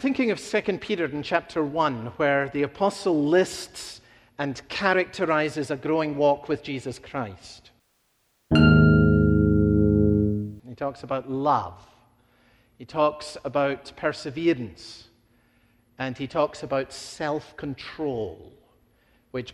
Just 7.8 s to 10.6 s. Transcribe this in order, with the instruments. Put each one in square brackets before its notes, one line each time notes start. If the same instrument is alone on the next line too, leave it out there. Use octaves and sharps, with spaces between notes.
[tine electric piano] D#2 F6 [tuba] G#2